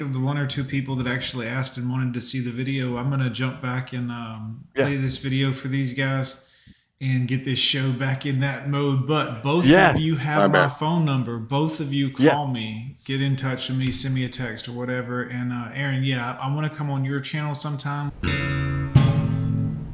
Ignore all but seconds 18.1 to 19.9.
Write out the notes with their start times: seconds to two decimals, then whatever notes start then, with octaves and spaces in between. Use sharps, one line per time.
18.23 E2 C#3
18.95 A2 C3 D#3 A3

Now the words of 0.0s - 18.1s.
of the one or two people that actually asked and wanted to see the video. I'm gonna jump back and um, play this video for these guys and get this show back in that mode. But both Yeah. of you have my bad. phone number. Both of you call me, get in touch with me, send me a text or whatever. And uh, Aaron, yeah, I, I want to come on your channel sometime.